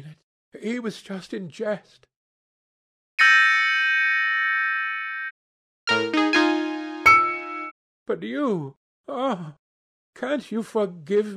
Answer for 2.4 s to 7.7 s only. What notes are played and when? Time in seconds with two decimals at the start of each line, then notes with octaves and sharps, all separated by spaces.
3.19 E6 G6 A6 A#6 C#7 D#7
5.87 A2 A#4 F6
6.13 D#4 G#4
6.33 D#4 F4 G#5
7.06 E6 C#7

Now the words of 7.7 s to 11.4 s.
But you ah, can't you forgive